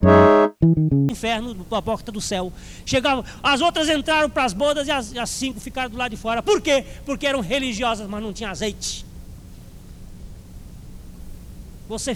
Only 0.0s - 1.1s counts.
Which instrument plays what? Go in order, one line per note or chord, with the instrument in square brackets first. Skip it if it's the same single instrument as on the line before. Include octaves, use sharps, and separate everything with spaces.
[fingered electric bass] F#2 [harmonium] G#3 D#4 G#4 C#5 E5
[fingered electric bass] E3
D#3
C#3